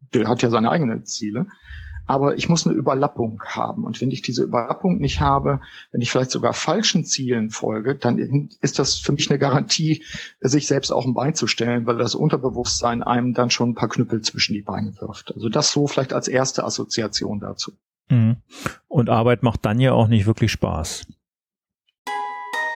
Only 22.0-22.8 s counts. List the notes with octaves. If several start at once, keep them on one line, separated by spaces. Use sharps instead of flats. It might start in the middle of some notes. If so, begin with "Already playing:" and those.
G#4 B5
D#5 A#5